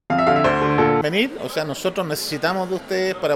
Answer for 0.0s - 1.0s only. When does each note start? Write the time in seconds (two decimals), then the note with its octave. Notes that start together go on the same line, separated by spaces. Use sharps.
0.10 F2 F5
0.18 E5
0.27 D3 F5
0.36 E5
0.44 D2 C5
0.62 D3
0.78 A#2 A4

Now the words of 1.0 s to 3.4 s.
venir. O sea, nosotros necesitamos de ustedes para